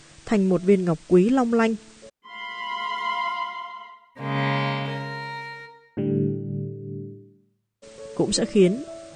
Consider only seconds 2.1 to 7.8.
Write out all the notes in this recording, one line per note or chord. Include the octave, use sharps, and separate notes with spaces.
F5 B5 C6
C#3 G#3 A#3
A#4
A2 D3 G3